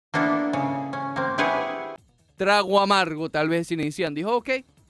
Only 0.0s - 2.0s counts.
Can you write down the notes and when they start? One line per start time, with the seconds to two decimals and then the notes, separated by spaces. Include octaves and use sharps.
0.14 A#3 B3 D4 E4 A4
0.53 C#3
0.93 C#4
1.16 A#3 C4
1.38 E4 G4 G#4 B4 C#5 F#5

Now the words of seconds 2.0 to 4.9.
trago amargo, tal vez Zinedine Zidane dijo, ok,